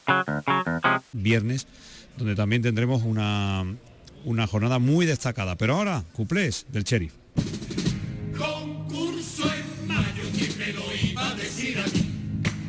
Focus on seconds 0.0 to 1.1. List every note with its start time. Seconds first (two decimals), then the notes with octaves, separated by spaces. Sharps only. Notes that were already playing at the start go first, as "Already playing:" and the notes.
0.08 C#3 F#3
0.28 D2
0.48 C#3 F#3
0.67 E2
0.84 C3 F3 G#3 C#4